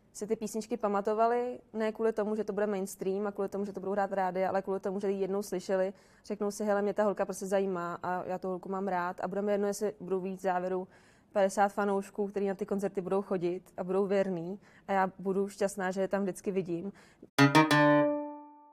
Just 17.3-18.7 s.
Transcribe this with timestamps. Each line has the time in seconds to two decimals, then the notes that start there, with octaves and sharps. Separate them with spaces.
17.38 C#3
17.55 D#3
17.71 D3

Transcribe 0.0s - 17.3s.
si ty písničky pamatovali, ne kvůli tomu, že to bude mainstream a kvůli tomu, že to budou hrát rádi, ale kvůli tomu, že ji jednou slyšeli, řeknou si, hele, mě ta holka prostě zajímá a já tu holku mám rád a budeme jedno, jestli budou víc závěru 50 fanoušků, kteří na ty koncerty budou chodit a budou věrný a já budu šťastná, že je tam vždycky vidím.